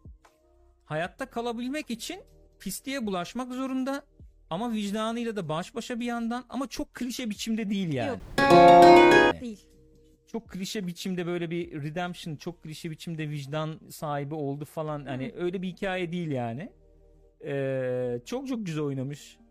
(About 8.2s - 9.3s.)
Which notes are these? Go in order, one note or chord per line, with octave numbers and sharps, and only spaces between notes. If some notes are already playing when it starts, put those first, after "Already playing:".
C#4
F3
A#5
D#4
B4
G#4